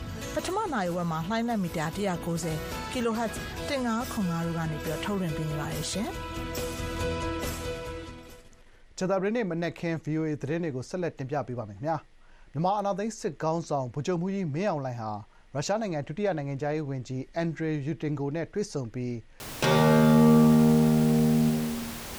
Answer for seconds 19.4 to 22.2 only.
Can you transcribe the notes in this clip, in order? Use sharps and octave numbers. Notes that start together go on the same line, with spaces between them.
D#2 A#3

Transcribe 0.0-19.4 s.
ပထမနိုင်ဝက်မှာလှိုင်းလက်မီတာ 190 kHz 1505တို့ကနေပြီးတော့ထုတ်လွှင့်ပေးနေပါတယ်ရှင်။ ကြာသပတေးနေ့မနက်ခင်း VOA သတင်းတွေကိုဆက်လက်တင်ပြပေးပါမယ်ခင်ဗျာ။ မြန်မာအာဏာသိမ်းစစ်ခေါင်းဆောင်ဗိုလ်ချုပ်မှူးကြီးမင်းအောင်လှိုင်ဟာရုရှားနိုင်ငံဒုတိယနိုင်ငံခြားရေးဝန်ကြီးအန်ဒရေယူတင်ကိုနဲ့တွေ့ဆုံပြီး